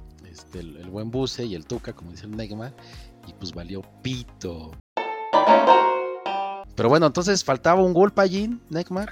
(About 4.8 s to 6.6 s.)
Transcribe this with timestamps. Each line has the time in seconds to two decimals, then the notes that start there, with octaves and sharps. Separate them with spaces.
4.97 A4
5.33 D#3 D5 B5
5.47 A3 A#3 C#4 D#4 F4
5.67 F#4 A#4 C5
6.26 G3